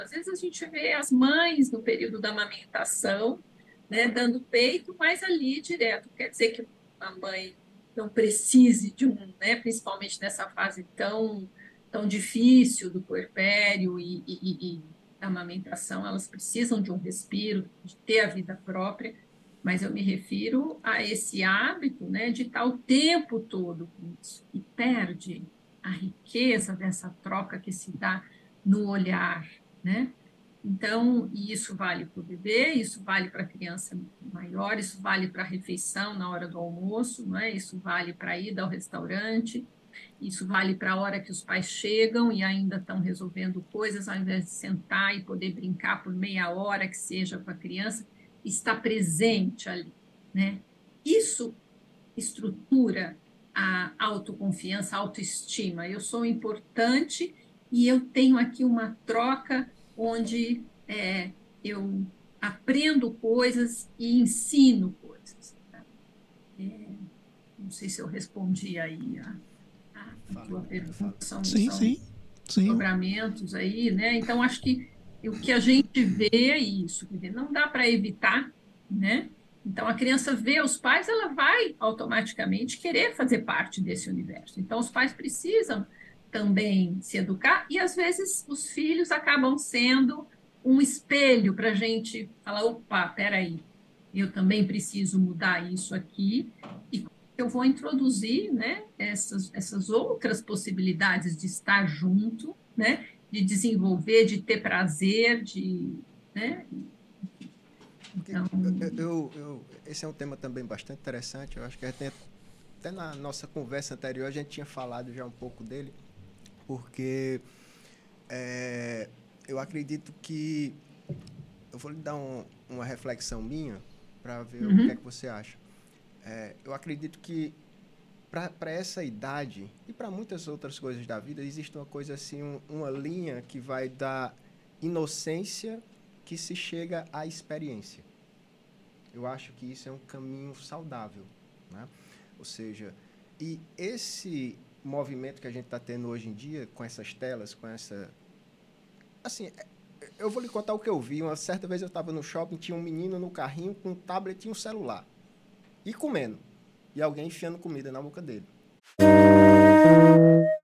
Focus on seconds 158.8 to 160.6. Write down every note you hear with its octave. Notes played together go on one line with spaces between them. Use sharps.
G2 D#4 D#5
E3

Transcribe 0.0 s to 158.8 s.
Às vezes a gente vê as mães no período da amamentação, né, dando peito, mas ali direto. Quer dizer que a mãe não precise de um, né, principalmente nessa fase tão, tão difícil do puerpério e, e, e da amamentação, elas precisam de um respiro, de ter a vida própria, mas eu me refiro a esse hábito né, de estar o tempo todo com isso, e perde a riqueza dessa troca que se dá no olhar, né? Então, isso vale para o bebê, isso vale para a criança maior, isso vale para a refeição na hora do almoço, não é? Isso vale para a ida ao restaurante, isso vale para a hora que os pais chegam e ainda estão resolvendo coisas, ao invés de sentar e poder brincar por meia hora que seja com a criança, está presente ali, né? Isso estrutura a autoconfiança, a autoestima. Eu sou importante e eu tenho aqui uma troca onde é, eu aprendo coisas e ensino coisas. Tá? É, não sei se eu respondi aí a, a, tua pergunta. São, sim, são sim, sim. Dobramentos aí, né? Então, acho que o que a gente vê é isso. Não dá para evitar, né? Então, a criança vê os pais, ela vai automaticamente querer fazer parte desse universo. Então, os pais precisam também se educar, e às vezes os filhos acabam sendo um espelho para a gente falar: opa, peraí, eu também preciso mudar isso aqui, e eu vou introduzir né, essas, essas outras possibilidades de estar junto, né, de desenvolver, de ter prazer, de. Né, então... Eu, eu, esse é um tema também bastante interessante. Eu acho que até, até na nossa conversa anterior a gente tinha falado já um pouco dele, porque é, eu acredito que. Eu vou lhe dar um, uma reflexão minha para ver uhum. o que é que você acha. É, eu acredito que para essa idade e para muitas outras coisas da vida existe uma coisa assim, um, uma linha que vai da inocência que se chega à experiência. Eu acho que isso é um caminho saudável, né? Ou seja, e esse movimento que a gente está tendo hoje em dia com essas telas, com essa, assim, é, eu vou lhe contar o que eu vi. Uma certa vez eu estava no shopping, tinha um menino no carrinho com um tablet e um celular e comendo e alguém enfiando comida na boca dele.